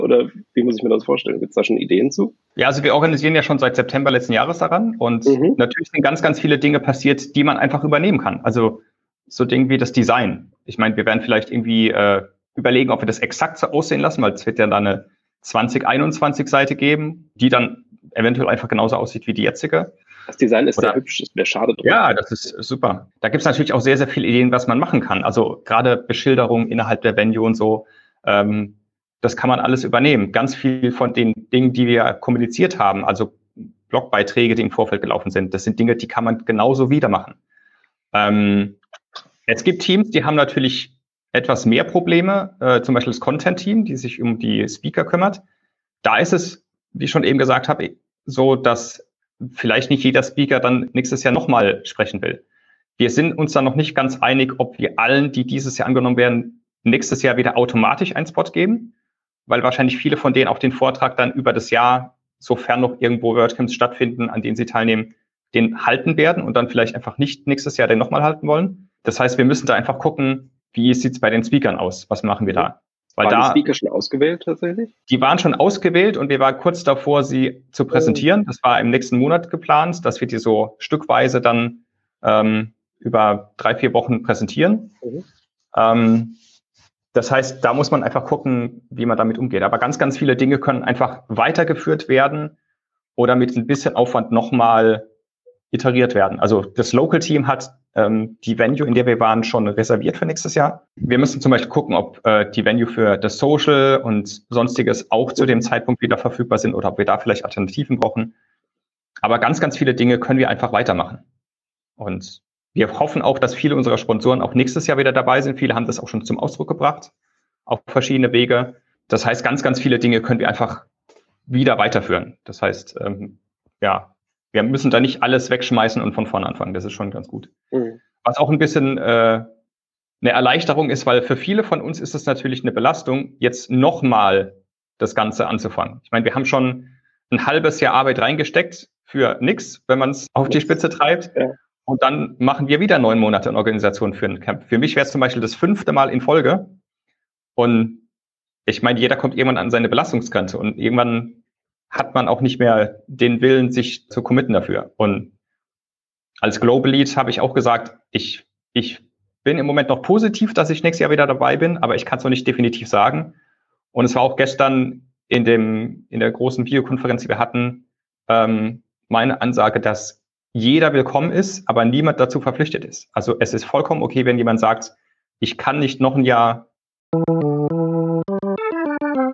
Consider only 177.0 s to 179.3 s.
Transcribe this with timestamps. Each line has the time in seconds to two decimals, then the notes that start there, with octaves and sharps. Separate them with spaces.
177.13 E3
177.28 E3
177.42 D3
177.70 E3
178.28 G3
178.43 G3
178.58 A4
178.72 E4
178.86 D4
179.01 D4
179.15 C4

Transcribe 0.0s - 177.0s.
Oder wie muss ich mir das vorstellen? Gibt es da schon Ideen zu? Ja, also wir organisieren ja schon seit September letzten Jahres daran und mhm. natürlich sind ganz, ganz viele Dinge passiert, die man einfach übernehmen kann. Also so Dinge wie das Design. Ich meine, wir werden vielleicht irgendwie äh, überlegen, ob wir das exakt so aussehen lassen, weil es wird ja dann eine 2021 Seite geben, die dann eventuell einfach genauso aussieht wie die jetzige. Das Design ist Oder, sehr hübsch, das wäre schade drum. Ja, das ist super. Da gibt es natürlich auch sehr, sehr viele Ideen, was man machen kann. Also gerade Beschilderung innerhalb der Venue und so, ähm, das kann man alles übernehmen. Ganz viel von den Dingen, die wir kommuniziert haben, also Blogbeiträge, die im Vorfeld gelaufen sind, das sind Dinge, die kann man genauso wieder machen. Ähm, es gibt Teams, die haben natürlich etwas mehr Probleme, äh, zum Beispiel das Content-Team, die sich um die Speaker kümmert. Da ist es, wie ich schon eben gesagt habe, so, dass vielleicht nicht jeder Speaker dann nächstes Jahr nochmal sprechen will. Wir sind uns da noch nicht ganz einig, ob wir allen, die dieses Jahr angenommen werden, nächstes Jahr wieder automatisch einen Spot geben, weil wahrscheinlich viele von denen auch den Vortrag dann über das Jahr, sofern noch irgendwo WordCamps stattfinden, an denen sie teilnehmen, den halten werden und dann vielleicht einfach nicht nächstes Jahr den nochmal halten wollen. Das heißt, wir müssen da einfach gucken, wie sieht's bei den Speakern aus? Was machen wir da? Weil waren da, die Speaker schon ausgewählt tatsächlich? Die waren schon ausgewählt und wir waren kurz davor, sie zu präsentieren. Das war im nächsten Monat geplant, dass wir die so stückweise dann ähm, über drei, vier Wochen präsentieren. Mhm. Ähm, das heißt, da muss man einfach gucken, wie man damit umgeht. Aber ganz, ganz viele Dinge können einfach weitergeführt werden oder mit ein bisschen Aufwand nochmal iteriert werden. Also das Local Team hat ähm, die Venue, in der wir waren, schon reserviert für nächstes Jahr. Wir müssen zum Beispiel gucken, ob äh, die Venue für das Social und sonstiges auch zu dem Zeitpunkt wieder verfügbar sind oder ob wir da vielleicht Alternativen brauchen. Aber ganz, ganz viele Dinge können wir einfach weitermachen. Und wir hoffen auch, dass viele unserer Sponsoren auch nächstes Jahr wieder dabei sind. Viele haben das auch schon zum Ausdruck gebracht auf verschiedene Wege. Das heißt, ganz, ganz viele Dinge können wir einfach wieder weiterführen. Das heißt, ähm, ja, wir müssen da nicht alles wegschmeißen und von vorne anfangen. Das ist schon ganz gut. Mhm. Was auch ein bisschen äh, eine Erleichterung ist, weil für viele von uns ist es natürlich eine Belastung, jetzt nochmal das Ganze anzufangen. Ich meine, wir haben schon ein halbes Jahr Arbeit reingesteckt für nichts, wenn man es auf die Spitze treibt. Ja. Und dann machen wir wieder neun Monate in Organisation für ein Camp. Für mich wäre es zum Beispiel das fünfte Mal in Folge. Und ich meine, jeder kommt irgendwann an seine Belastungsgrenze und irgendwann hat man auch nicht mehr den Willen, sich zu committen dafür. Und als Global Lead habe ich auch gesagt, ich, ich bin im Moment noch positiv, dass ich nächstes Jahr wieder dabei bin, aber ich kann es noch nicht definitiv sagen. Und es war auch gestern in dem, in der großen Videokonferenz, die wir hatten, ähm, meine Ansage, dass jeder willkommen ist, aber niemand dazu verpflichtet ist. Also es ist vollkommen okay, wenn jemand sagt, ich kann nicht noch ein Jahr